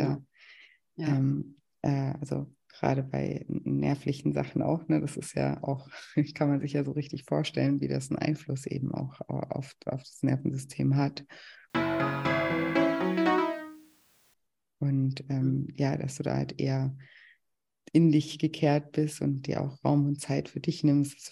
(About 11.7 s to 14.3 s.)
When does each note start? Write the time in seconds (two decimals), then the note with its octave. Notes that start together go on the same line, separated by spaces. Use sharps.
11.75 F#1 E4
12.00 C#3
12.25 G#1 E4
12.50 E3
12.75 C#4 E4
13.00 F#3
13.17 E4
13.26 D#4 F#4
13.38 E4